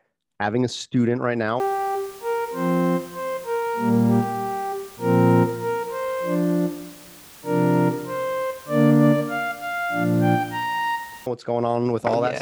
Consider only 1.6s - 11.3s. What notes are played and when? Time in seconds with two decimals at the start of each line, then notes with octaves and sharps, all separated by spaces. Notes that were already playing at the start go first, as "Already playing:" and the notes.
Already playing: G4
2.22 A#4
2.53 F3 C4 C5
3.15 C5
3.45 A#4
3.76 A#2 G3 A#3
4.07 G4
4.99 A#2 F3 C4 A#4
5.61 A#4
5.91 C5
6.23 F3 D4
7.45 C3 F3 D4 A#4
8.07 C5
8.68 D3 A#3 D4 D5
8.99 D5
9.29 F5
9.60 F5
9.91 A#2 F3 D4
10.21 G5
10.52 A#5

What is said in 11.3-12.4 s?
What's going on with all that Yeah.